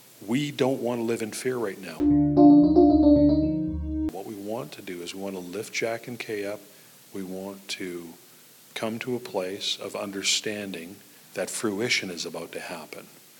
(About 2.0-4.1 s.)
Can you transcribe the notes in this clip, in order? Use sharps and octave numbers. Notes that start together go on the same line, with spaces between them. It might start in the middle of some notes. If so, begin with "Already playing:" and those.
Already playing: D2 D4 F4
D3
F3 D4 F4
D4
D2 D#4
D4 F4
D2 D#4
D4
D3 D4
D#4
F3
D2